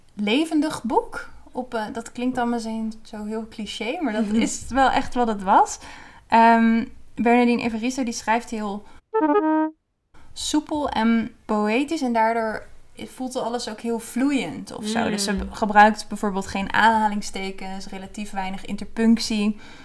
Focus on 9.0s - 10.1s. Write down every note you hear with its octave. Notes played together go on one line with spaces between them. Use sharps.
A4
D#4
D4
G#4
D#4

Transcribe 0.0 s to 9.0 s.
levendig boek. Op, eh, dat klinkt dan misschien zo heel cliché, maar dat is wel echt wat het was. Ehm Bernardine Evaristo die schrijft heel